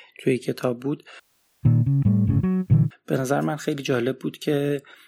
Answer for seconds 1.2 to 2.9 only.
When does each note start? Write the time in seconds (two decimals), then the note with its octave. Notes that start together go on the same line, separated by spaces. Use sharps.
1.65 A#2 D#3
1.86 C#3
2.05 A2 G3 A3
2.27 G1 A2 C#3
2.43 F#3
2.70 G2 A#2 D3 E3